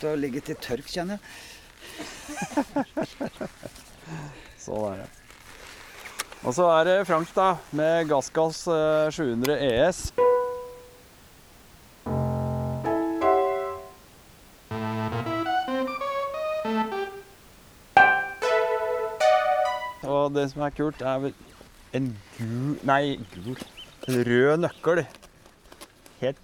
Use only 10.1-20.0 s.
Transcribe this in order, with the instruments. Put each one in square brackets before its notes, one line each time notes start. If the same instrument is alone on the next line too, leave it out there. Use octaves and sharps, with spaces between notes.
[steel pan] B4
[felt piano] F1
E4 A4 E5 G#5
G4 C#5 E5 F#5 C6
[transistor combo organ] A2
A#2
E4
F#5
C4
D6
C#5
D#5
A3
G4
[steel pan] G5
[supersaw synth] A4 B4 E5
D5 D#5 F#5
B5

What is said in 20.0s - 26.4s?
Og det som er kult, er en gul Nei, gul. Rød nøkkel. Helt